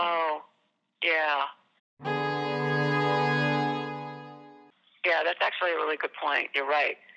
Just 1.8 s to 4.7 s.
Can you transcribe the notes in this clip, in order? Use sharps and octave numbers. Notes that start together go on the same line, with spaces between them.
D3 B3 G#4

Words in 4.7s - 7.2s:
yeah. That's actually a really good point. You're right.